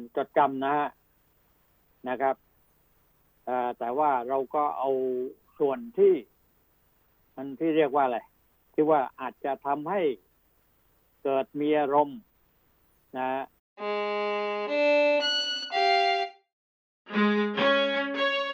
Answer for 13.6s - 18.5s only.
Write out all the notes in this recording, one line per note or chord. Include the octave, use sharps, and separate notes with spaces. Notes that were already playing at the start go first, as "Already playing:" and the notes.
G#3
D4
F#6
G4 F5
G#3
C#4
C#5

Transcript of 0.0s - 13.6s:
จดจำนะฮะนะครับแต่ว่าเราก็เอาส่วนที่มันที่เรียกว่าอะไรที่ว่าอาจจะทำให้เกิดมีอารมณ์นะ